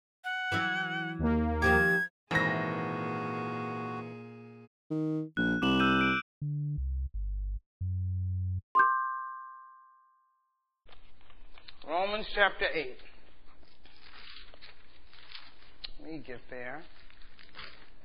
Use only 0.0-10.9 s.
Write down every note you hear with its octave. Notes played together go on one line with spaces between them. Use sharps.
F#5
E3 F#3 E4
D#2 A#3
D#3 F3 G4 G#6
G#1 A#2 E3 F#4 G#4 A#6
D#3
A#1 F#6
C2 D6 E7 F#7
E6 G6 D#7
D7
D3
C2
G1
F#2
C6 D6 G6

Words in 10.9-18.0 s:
Romans chapter 8. Let me get there.